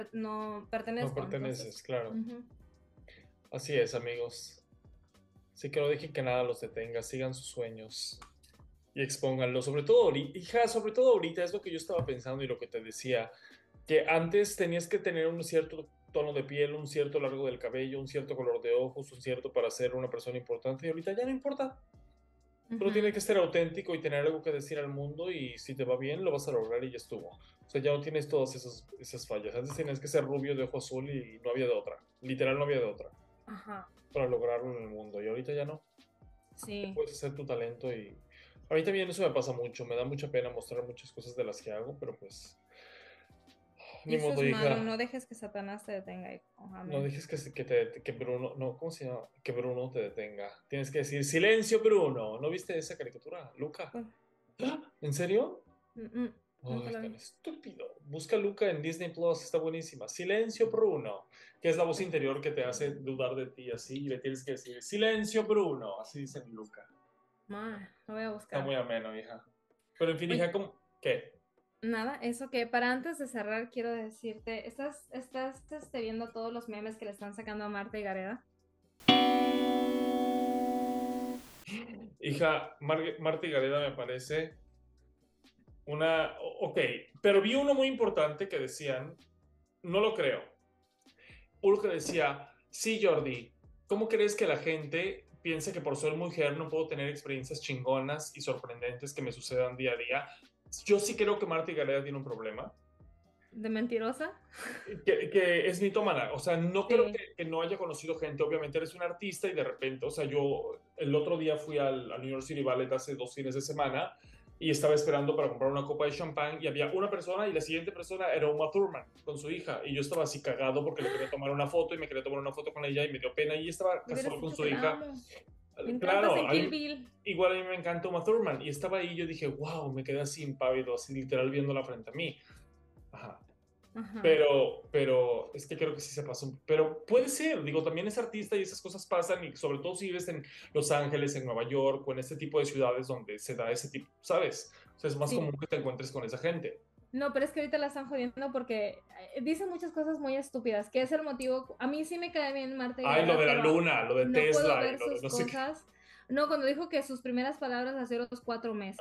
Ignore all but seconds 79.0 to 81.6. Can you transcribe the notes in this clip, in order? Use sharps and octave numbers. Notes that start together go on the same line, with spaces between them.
B3 C4 D4 F#4